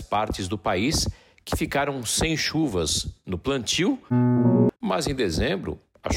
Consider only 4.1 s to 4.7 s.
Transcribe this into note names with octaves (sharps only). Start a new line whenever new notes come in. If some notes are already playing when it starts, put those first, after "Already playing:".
Already playing: B2
A#2
F#3
G#3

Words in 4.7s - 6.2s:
mas em dezembro as